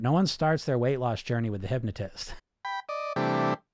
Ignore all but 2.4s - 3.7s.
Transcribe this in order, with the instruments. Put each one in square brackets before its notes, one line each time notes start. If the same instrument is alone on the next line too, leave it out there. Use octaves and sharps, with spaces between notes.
[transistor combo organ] G5 B5
D5 D#5
C3 E3 G3 A3 D4 G4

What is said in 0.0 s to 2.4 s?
No one starts their weight loss journey with the hypnotist.